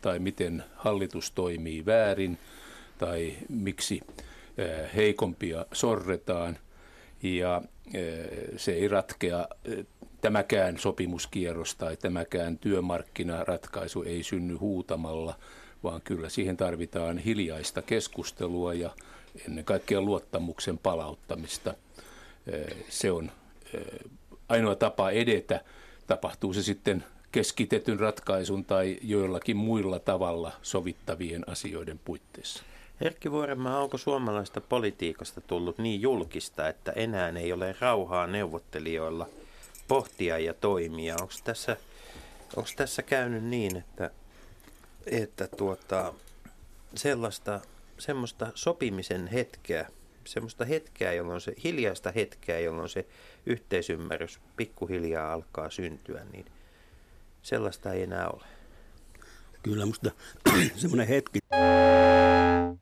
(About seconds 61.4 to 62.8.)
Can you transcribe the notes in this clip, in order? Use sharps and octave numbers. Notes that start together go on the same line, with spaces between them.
F2 C#5 G#5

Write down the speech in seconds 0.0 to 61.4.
tai miten hallitus toimii väärin tai miksi heikompia sorretaan. Ja se ei ratkea, tämäkään sopimuskierros tai tämäkään työmarkkinaratkaisu ei synny huutamalla, vaan kyllä siihen tarvitaan hiljaista keskustelua ja ennen kaikkea luottamuksen palauttamista. Se on ainoa tapa edetä. Tapahtuu se sitten keskitetyn ratkaisun tai joillakin muilla tavalla sovittavien asioiden puitteissa. Erkki Vuorenmaa, onko suomalaista politiikasta tullut niin julkista, että enää ei ole rauhaa neuvottelijoilla pohtia ja toimia? Onko tässä, onko tässä käynyt niin, että, että tuota, sellaista, semmoista sopimisen hetkeä, semmoista hetkeä, jolloin se, hiljaista hetkeä, jolloin se yhteisymmärrys pikkuhiljaa alkaa syntyä, niin sellaista ei enää ole. Kyllä minusta semmoinen hetki